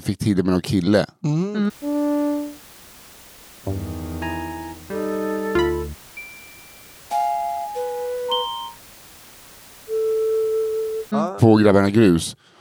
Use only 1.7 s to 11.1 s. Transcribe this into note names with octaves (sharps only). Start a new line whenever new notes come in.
D4
E2 G2 D#3
E4 G#5 A#5
G3 D#4 A4
D2 F4 B5
D7
F5 G#5
B4
A#5 C6 G7
A4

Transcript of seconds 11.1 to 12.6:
Ja. på Grabbarna Grus